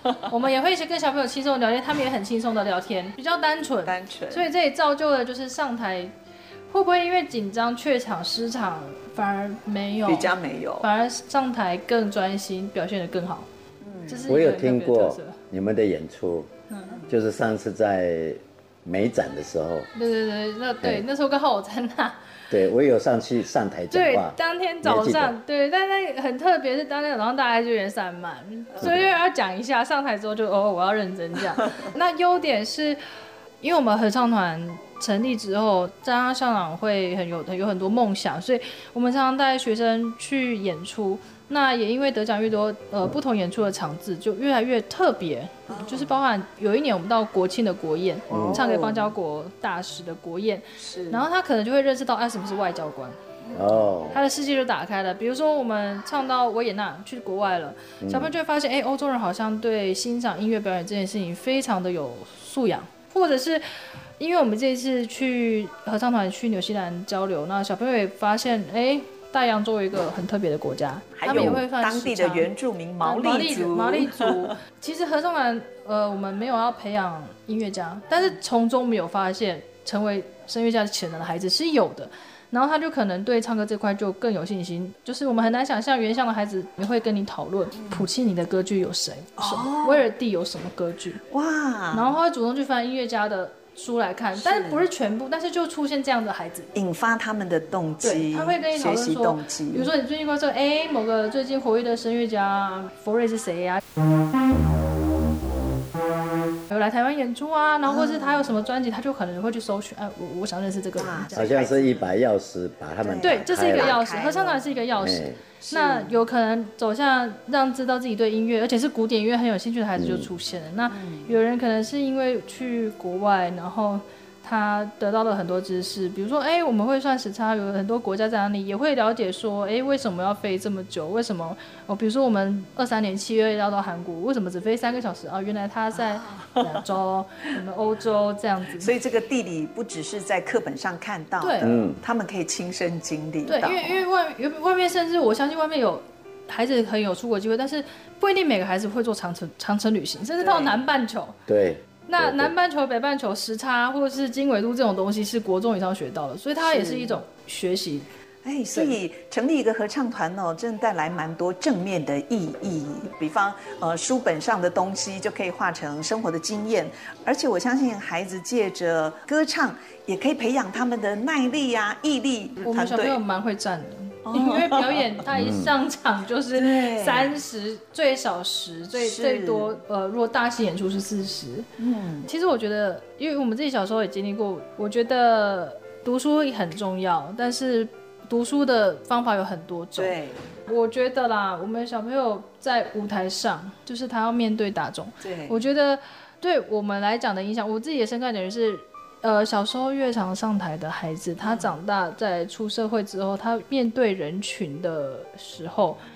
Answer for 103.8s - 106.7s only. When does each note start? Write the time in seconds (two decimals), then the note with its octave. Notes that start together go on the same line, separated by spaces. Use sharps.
103.97 D#3
104.33 C4
104.52 D#2
105.42 C2
105.94 E3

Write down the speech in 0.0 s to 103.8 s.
我们也会一起跟小朋友轻松的聊天，他们也很轻松的聊天，比较单纯。单纯。所以这也造就了，就是上台会不会因为紧张怯场失场，反而没有，比较没有，反而上台更专心，表现得更好。嗯，这是我有听过你们的演出，嗯，就是上次在美展的时候，对对对，那对那时候刚好我在那，对我有上去上台讲话，对，当天早上，对，但那很特别，是当天早上大家就有点散漫，所以又要讲一下，上台之后就哦，我要认真讲。那优点是，因为我们合唱团成立之后，张校长会很有有很多梦想，所以我们常常带学生去演出。那也因为得奖越多，呃，不同演出的场次就越来越特别，哦、就是包含有一年我们到国庆的国宴，哦、唱给邦交国大使的国宴，是，然后他可能就会认识到，哎、啊，什么是外交官，哦，他的世界就打开了。比如说我们唱到维也纳去国外了，嗯、小朋友就会发现，哎，欧洲人好像对欣赏音乐表演这件事情非常的有素养，或者是因为我们这一次去合唱团去纽西兰交流，那小朋友也发现，哎。大洋作为一个很特别的国家，他们也会放当地的原住民毛利族。毛利族其实合唱团，呃，我们没有要培养音乐家，但是从中没有发现成为声乐家潜能的孩子是有的。然后他就可能对唱歌这块就更有信心。就是我们很难想象原乡的孩子也会跟你讨论普契尼的歌剧有谁，哦，威尔第有什么歌剧哇，然后他会主动去翻音乐家的。书来看，但是不是全部，但是就出现这样的孩子，引发他们的动机，他会跟你讨论说，比如说你最近关注，哎，某个最近活跃的声乐家佛瑞是谁呀？